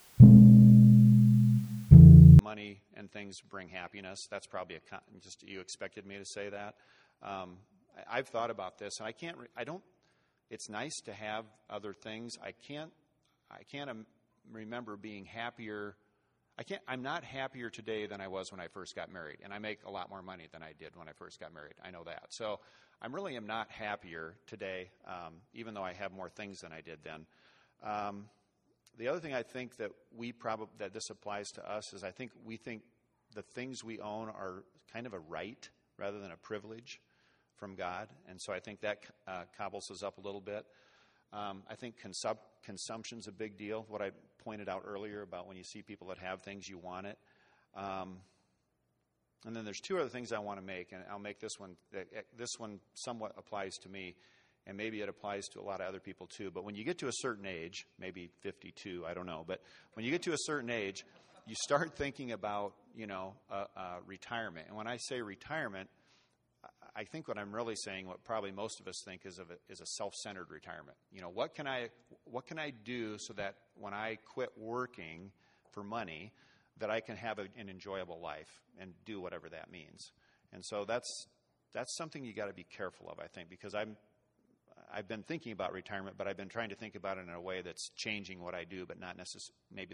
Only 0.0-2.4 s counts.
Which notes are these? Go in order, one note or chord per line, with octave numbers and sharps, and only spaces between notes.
B2 G#3 C4
E2 C#3 E3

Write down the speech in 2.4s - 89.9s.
money and things bring happiness. That's probably a con- just you expected me to say that. Um, I, I've thought about this, and I can't. Re- I don't. It's nice to have other things. I can't. I can't um, remember being happier. I can't. I'm not happier today than I was when I first got married, and I make a lot more money than I did when I first got married. I know that. So I really am not happier today, um, even though I have more things than I did then. Um, the other thing I think that we probably that this applies to us is I think we think the things we own are kind of a right rather than a privilege from God, and so I think that uh, cobbles us up a little bit. Um, I think consum- consumption's a big deal. What I pointed out earlier about when you see people that have things, you want it. Um, and then there's two other things I want to make, and I'll make this one. This one somewhat applies to me, and maybe it applies to a lot of other people too. But when you get to a certain age, maybe 52, I don't know, but when you get to a certain age, you start thinking about, you know, uh, uh, retirement. And when I say retirement, I think what I'm really saying, what probably most of us think, is a, is a self-centered retirement. You know, what can I what can I do so that when I quit working for money, that I can have a, an enjoyable life and do whatever that means. And so that's that's something you got to be careful of, I think, because I'm I've been thinking about retirement, but I've been trying to think about it in a way that's changing what I do, but not necessarily maybe